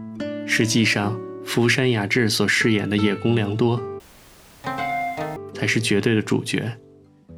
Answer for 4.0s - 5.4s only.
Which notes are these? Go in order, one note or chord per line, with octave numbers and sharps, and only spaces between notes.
C#3 C4
C5 F5 F#5
D#3 A3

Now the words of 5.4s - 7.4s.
才是绝对的主角。